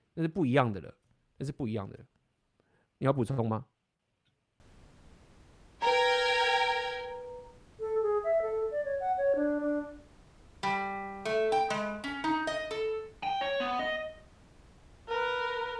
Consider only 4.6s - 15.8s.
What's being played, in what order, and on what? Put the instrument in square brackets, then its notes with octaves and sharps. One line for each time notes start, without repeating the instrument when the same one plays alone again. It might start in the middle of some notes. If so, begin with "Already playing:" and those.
[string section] A#4 G5 G#6 [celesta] B4 A#5
[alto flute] A4
G#4
E5
A4
D5
C#5
F#5
C#5
D4
D4
[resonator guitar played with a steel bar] G3
A3
G5
G#3
C#4
D#4
D#5
A4
[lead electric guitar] G5
C#5
B3
D#5
[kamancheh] A#4 B4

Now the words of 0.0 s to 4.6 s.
那是不一样的了。那是不一样的，你要补充吗？